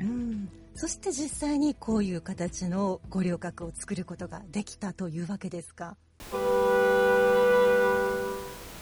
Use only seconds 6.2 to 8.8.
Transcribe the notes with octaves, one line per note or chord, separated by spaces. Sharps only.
G3 A3 G4 B4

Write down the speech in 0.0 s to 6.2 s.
うんそして実際にこういう形の五稜郭を作ることができたというわけですか？